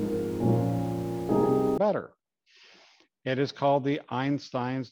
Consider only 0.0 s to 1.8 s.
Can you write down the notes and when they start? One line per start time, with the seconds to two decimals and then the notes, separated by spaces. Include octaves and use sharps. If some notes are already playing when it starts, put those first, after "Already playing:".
Already playing: G#2 F3 C4 F4 A#4
0.40 A#2 F3 A#3 C#4 F4
1.29 C3 G3 A#3 D#4 G#4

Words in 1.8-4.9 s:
better. It is called the Einstein's